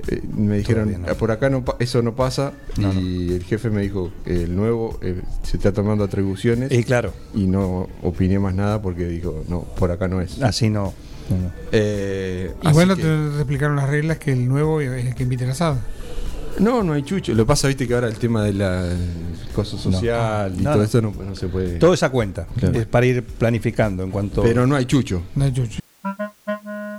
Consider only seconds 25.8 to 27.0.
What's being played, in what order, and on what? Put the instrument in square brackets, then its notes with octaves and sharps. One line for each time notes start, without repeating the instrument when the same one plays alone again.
[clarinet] G3
G#3
G#3
G#3